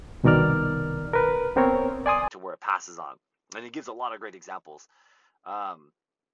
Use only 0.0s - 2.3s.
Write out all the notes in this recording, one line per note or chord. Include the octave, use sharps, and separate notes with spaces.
C2 B2 D#3 A#4 D5 F6
A#4 B4
B3 C4 A#4 C#5
D5 G#5 C6 D#6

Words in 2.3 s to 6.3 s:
to where it passes on and it gives a lot of great examples um,